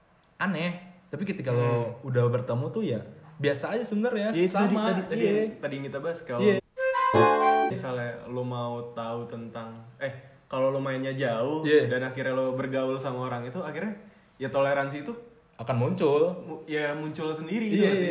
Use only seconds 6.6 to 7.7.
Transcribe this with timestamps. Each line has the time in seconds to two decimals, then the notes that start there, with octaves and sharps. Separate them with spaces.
6.77 C5
6.93 C5 B5
7.14 A3 D4 F#4 G#5
7.40 G5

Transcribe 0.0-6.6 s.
aneh. Tapi ketika lo udah bertemu tuh ya biasa aja sebenarnya Ya, sama. tadi, tadi, iya. yang, tadi yang kita bahas kalau Iya.